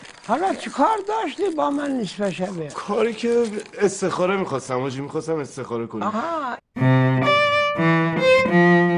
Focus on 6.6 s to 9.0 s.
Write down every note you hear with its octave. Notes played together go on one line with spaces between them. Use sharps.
C3
D5
E3
C5
F3